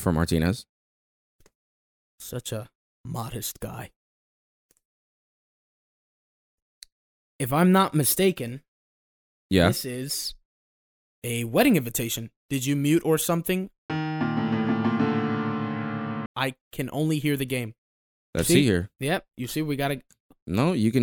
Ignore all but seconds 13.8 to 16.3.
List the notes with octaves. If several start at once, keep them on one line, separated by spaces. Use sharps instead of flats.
D#3
A#2
A2
A2
A#2
A#2
D3